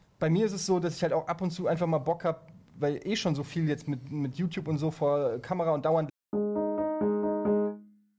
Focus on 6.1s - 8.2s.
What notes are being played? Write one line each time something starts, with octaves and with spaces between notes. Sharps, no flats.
G#3
D#4
D#4
G#3
D#4
G#3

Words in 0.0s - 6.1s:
bei mir ist es so, dass ich halt auch ab und zu einfach mal Bock habe, weil eh schon so viel jetzt mit, mit YouTube und so vor Kamera und dauernd